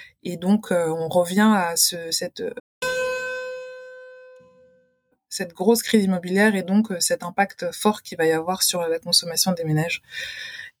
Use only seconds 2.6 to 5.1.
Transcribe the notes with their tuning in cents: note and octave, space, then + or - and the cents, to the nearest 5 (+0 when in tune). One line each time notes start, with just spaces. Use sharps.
C5 -45